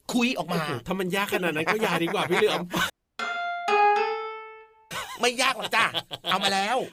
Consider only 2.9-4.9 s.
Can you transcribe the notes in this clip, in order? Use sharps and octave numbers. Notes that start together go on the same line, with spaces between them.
F5
G#4
A4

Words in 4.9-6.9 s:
ไม่ยากหรอกจ้าเอามาแล้ว